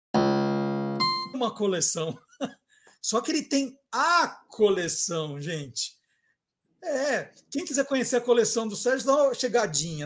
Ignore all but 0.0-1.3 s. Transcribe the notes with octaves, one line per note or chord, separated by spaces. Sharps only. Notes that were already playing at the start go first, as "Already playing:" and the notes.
C#2
C6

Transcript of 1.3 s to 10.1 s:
uma coleção. Só que ele tem a coleção, gente. É, quem quiser conhecer a coleção do Sérgio, dá uma chegadinha